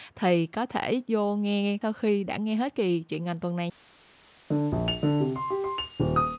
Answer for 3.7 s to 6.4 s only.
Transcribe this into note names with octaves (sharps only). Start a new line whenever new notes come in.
D3
A#1
F7
D3
C3
C6
G4
C6
F7
D#1
D#6